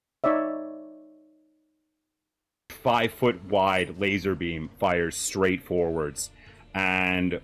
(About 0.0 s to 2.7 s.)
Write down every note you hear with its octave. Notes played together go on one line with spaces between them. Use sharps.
D#4 C#5 D5 E5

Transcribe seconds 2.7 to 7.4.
five foot wide laser beam fires straight forwards. And